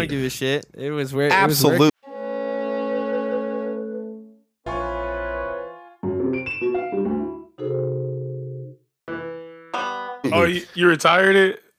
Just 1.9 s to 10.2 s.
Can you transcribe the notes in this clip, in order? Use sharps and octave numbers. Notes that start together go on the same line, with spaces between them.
A3 C#4 B4
A#1 E3 C4 F4 B4 C#5 G#5 C#6
F#2
C3
D7
E7
B2
F5
G3
D2
E4
C3 D#4 F#4 G#4 A4 C5
E3
G3 B3